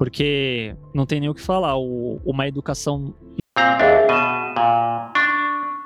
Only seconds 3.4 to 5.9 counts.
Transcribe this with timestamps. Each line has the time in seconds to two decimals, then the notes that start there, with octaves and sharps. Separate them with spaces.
3.56 A#2 C4 A#5
3.80 D#2 D4 G#4 E5
4.09 B2 D#7 E7
4.56 A#2
5.15 D4 C#6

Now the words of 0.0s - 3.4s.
Porque não tem nem o que falar. O, uma educação